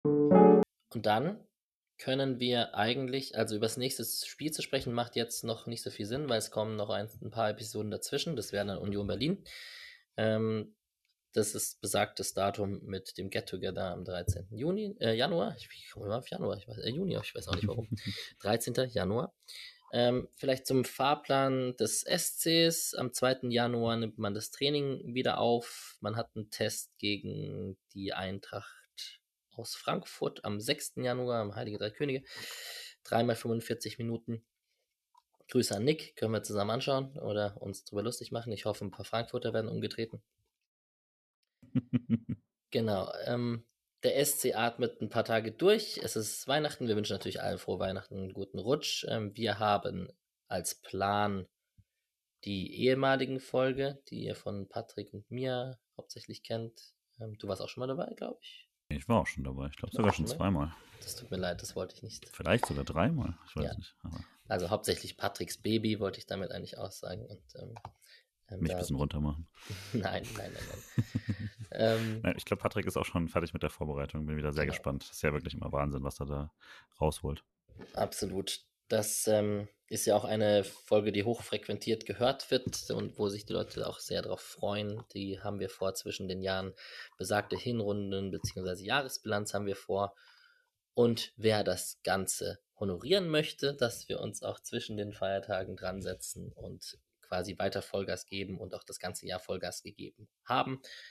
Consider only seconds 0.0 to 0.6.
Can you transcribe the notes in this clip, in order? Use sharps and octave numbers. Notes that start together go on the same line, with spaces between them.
D3
F#3 A3 D4 G#4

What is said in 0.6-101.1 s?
und dann können wir eigentlich, also über das nächste Spiel zu sprechen, macht jetzt noch nicht so viel Sinn, weil es kommen noch ein, ein paar Episoden dazwischen. Das wäre dann Union Berlin. Ähm, das ist besagtes Datum mit dem Get-Together am 13. Juni, äh, Januar. Ich, ich komme immer auf Januar, ich weiß, äh, Juni, ich weiß auch nicht warum. 13. Januar. Ähm, vielleicht zum Fahrplan des SCs. Am 2. Januar nimmt man das Training wieder auf. Man hat einen Test gegen die Eintracht aus Frankfurt am 6. Januar am Heilige Drei Könige. Dreimal 45 Minuten. Grüße an Nick, können wir zusammen anschauen oder uns drüber lustig machen. Ich hoffe, ein paar Frankfurter werden umgetreten. genau. Ähm, der SC atmet ein paar Tage durch. Es ist Weihnachten. Wir wünschen natürlich allen frohe Weihnachten, einen guten Rutsch. Ähm, wir haben als Plan die ehemaligen Folge, die ihr von Patrick und mir hauptsächlich kennt. Ähm, du warst auch schon mal dabei, glaube ich. Ich war auch schon dabei. Ich glaube sogar schon zweimal. Das tut mir leid, das wollte ich nicht. Vielleicht sogar dreimal. Ich weiß Ja. nicht. Aber Also hauptsächlich Patricks Baby wollte ich damit eigentlich aussagen. Und, ähm, ähm, mich ein bisschen runter machen. nein, nein, nein, nein. ähm, Nein, ich glaube, Patrick ist auch schon fertig mit der Vorbereitung. Bin wieder sehr Genau. gespannt. Das ist ja wirklich immer Wahnsinn, was er da rausholt. Absolut. Das ähm, ist ja auch eine Folge, die hochfrequentiert gehört wird und wo sich die Leute auch sehr darauf freuen. Die haben wir vor zwischen den Jahren. Besagte Hinrunden beziehungsweise Jahresbilanz haben wir vor. Und wer das Ganze honorieren möchte, dass wir uns auch zwischen den Feiertagen dran setzen und quasi weiter Vollgas geben und auch das ganze Jahr Vollgas gegeben haben.